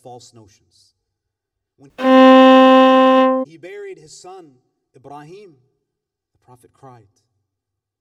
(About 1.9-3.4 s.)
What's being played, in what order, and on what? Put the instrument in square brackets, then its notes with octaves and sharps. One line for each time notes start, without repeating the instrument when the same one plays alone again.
[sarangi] C4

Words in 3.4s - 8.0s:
he buried his son Ibrahim, the Prophet cried.